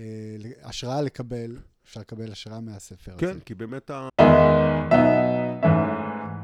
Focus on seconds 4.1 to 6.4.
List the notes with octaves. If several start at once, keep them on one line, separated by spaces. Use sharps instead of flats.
E2 D#3 G#3 B3 D#4 E5
B2 F#3 B3 D#4 E5
G#2 E3 A3 C#4 E5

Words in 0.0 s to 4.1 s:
השראה לקבל. אפשר לקבל השראה מהספר כן, הזה. כן, כי באמת